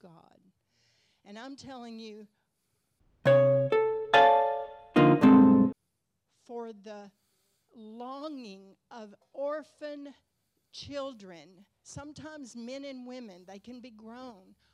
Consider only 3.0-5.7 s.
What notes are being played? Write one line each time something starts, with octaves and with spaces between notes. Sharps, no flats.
C3 C#5
A4
A4 C#5 D5 F5 G#5 A5
D3 F3 A#3 D#4 F4
B1 G2 G#3 C4 A4